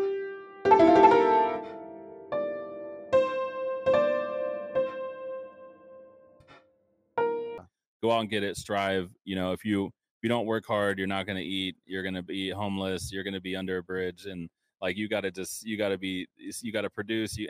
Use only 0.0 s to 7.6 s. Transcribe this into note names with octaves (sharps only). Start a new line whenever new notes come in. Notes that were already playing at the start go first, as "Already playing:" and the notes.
Already playing: G4
G4
A4
E4
F4
G4
A4
A#4
D5
C5
C5
D5
C5
A#4